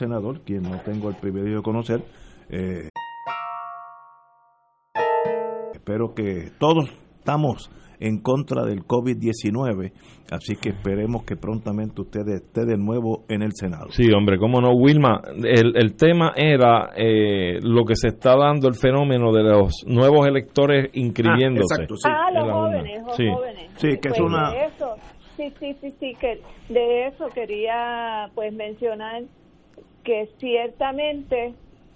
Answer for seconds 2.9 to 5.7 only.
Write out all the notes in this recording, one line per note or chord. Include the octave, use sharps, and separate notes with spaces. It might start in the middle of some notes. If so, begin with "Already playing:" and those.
A#5
F5 A#5 C#6 D6 E6 F6
A4 A#4 D#5 E5 G#5 A5
A3 A4